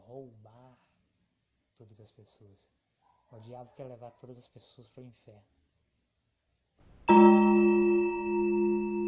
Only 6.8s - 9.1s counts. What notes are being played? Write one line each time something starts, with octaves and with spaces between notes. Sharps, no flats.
G#3 F4 A#5 E7